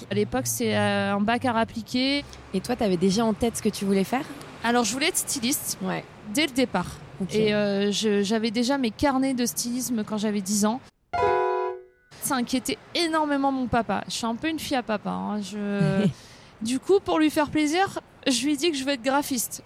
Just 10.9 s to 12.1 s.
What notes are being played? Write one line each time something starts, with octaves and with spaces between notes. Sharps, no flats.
F#4 G#4 B4 F5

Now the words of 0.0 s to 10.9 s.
À l'époque, c'est euh, un bac à appliquer. Et toi, tu avais déjà en tête ce que tu voulais faire? Alors, je voulais être styliste ouais. dès le départ. Et euh, j'avais déjà mes carnets de stylisme quand j'avais 10 ans.